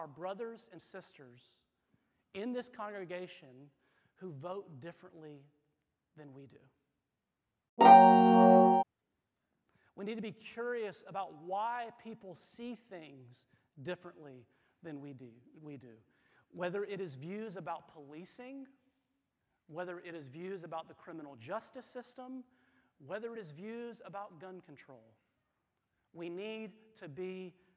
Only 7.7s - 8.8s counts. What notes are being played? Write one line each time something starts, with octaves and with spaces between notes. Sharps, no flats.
F#3 A#3 G5 A#5